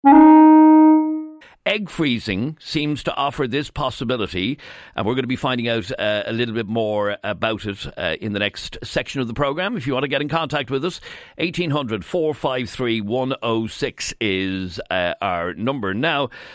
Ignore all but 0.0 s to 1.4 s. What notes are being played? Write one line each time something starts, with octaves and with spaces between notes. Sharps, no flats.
C#4
D#4